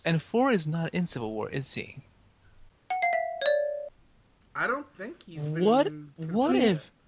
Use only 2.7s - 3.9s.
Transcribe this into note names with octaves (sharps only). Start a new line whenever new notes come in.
F#5
F5
E5
C#5
D5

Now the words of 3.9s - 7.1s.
I don't think he's been. What? confirmed What if